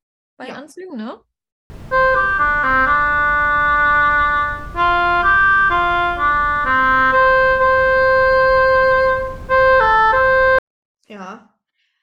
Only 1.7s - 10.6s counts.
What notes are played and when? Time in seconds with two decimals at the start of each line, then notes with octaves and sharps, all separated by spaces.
1.92 C5
2.15 G4
2.39 D4
2.64 C4
2.87 D4
4.77 F4
5.24 G4
5.71 F4
6.18 D4
6.66 C4
7.13 C5
7.60 C5
9.50 C5
9.81 A4
10.13 C5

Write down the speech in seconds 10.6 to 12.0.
Ja.